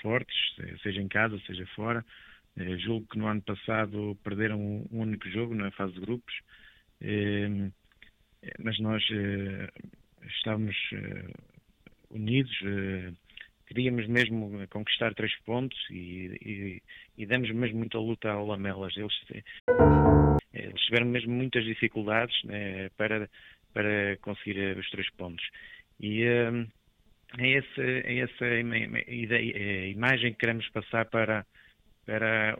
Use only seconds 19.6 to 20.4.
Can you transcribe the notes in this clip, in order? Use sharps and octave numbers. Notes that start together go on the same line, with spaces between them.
B4
D2 A#4
D2